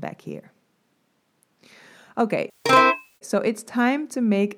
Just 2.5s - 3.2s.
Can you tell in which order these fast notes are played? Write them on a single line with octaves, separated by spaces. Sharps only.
A#4 C4 C5 E4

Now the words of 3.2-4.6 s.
so it's time to make